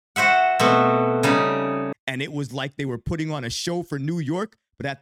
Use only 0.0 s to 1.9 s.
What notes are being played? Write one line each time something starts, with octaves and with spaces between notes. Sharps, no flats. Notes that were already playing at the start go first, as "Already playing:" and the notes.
F#4 C5 E5 F#5
B2 A3 C4
C#3 G3 D#4